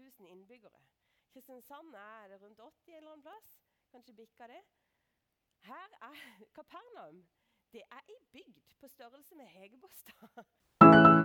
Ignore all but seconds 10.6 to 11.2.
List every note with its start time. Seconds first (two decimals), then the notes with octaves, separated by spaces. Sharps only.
10.81 A2 E3 C#4 E4 E6
10.92 F#6
11.05 E6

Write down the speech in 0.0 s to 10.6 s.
000 innbyggere. Kristiansand er det rundt 80 en eller annen plass. Kanskje bikka det. Her er Kapernaum. Det er ei bygd på størrelse med Hegebostad,